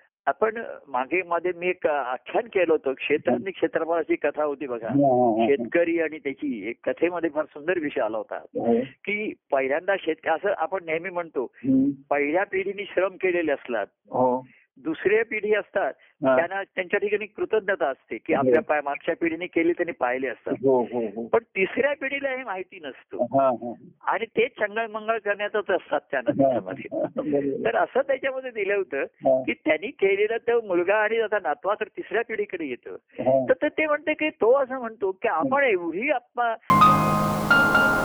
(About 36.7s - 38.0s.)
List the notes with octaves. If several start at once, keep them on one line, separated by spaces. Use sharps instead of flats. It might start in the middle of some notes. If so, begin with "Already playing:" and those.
Already playing: G#2 D#3 C6
D#6
F6
F6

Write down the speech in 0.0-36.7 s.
आपण मागे मध्ये मी एक आख्यान केलं होतं क्षेत्रांनी क्षेत्रफळाची कथा होती बघा. शेतकरी आणि त्याची एक कथेमध्ये फार सुंदर विषय आला होता. की पहिल्यांदा शेत असं आपण नेहमी म्हणतो. पहिल्या पिढीने श्रम केलेले असतात हो दुसऱ्या पिढी असतात हा. त्यांना त्यांच्या ठिकाणी कृतज्ञता असते की आपल्या पाय मागच्या पिढीने केली त्यांनी पाहिले असतात. हो हो हो. पण तिसऱ्या पिढीला हे माहिती नसतं. हा हा. आणि तेच चंगळ मंगळ करण्यातच असतात त्याच्यामध्ये. तर असं त्याच्यामध्ये दिलं होतं हा. की त्यांनी केलेलं तो मुलगा आणि आता नातवाकडे तिसऱ्या पिढीकडे येतं. हा. तर ते- ते म्हणते की तो असं म्हणतो की आपण एवढी आपा-